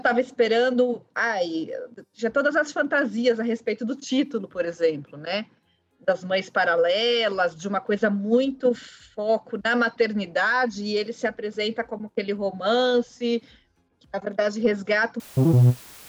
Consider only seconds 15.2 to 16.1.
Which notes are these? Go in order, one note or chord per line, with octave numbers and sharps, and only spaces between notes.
C3
E3
B2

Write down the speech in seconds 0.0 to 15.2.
estava esperando, ai, já todas as fantasias a respeito do título, por exemplo, né? Das mães paralelas, de uma coisa muito foco na maternidade, e ele se apresenta como aquele romance que, na verdade, resgata